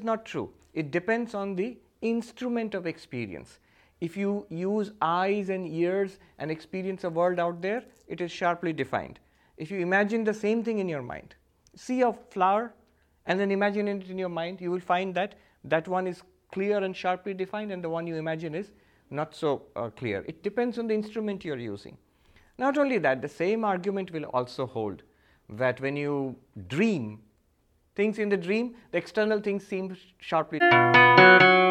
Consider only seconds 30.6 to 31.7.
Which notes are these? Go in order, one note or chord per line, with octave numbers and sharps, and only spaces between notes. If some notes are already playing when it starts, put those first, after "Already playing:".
Already playing: F4
B2
B3
F#3
F#3